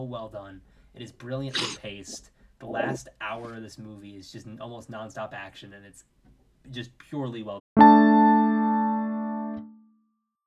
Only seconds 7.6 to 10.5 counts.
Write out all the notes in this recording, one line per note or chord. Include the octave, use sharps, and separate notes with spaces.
A3 D4 A5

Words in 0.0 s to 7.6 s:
well done. It is brilliantly paced. The last hour of this movie is just almost nonstop action and it's just purely well